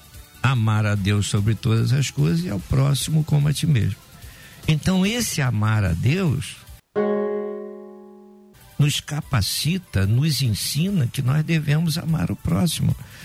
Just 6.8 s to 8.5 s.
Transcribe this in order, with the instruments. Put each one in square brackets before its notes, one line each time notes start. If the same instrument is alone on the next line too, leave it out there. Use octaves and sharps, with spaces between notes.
[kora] G#3 F#4 C#5